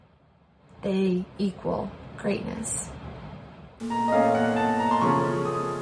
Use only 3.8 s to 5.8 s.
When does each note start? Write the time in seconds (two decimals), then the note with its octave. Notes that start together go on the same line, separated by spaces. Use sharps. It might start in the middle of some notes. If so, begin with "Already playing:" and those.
Already playing: A#2 A3
3.90 A#5
4.08 D#5
4.12 A#2 A3 C#4 F5
4.35 F#5
4.56 A5
4.79 A#5
4.91 C6
5.01 C#3 F3 A3 C#4 C#6
5.45 D#6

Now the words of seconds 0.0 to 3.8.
they equal greatness.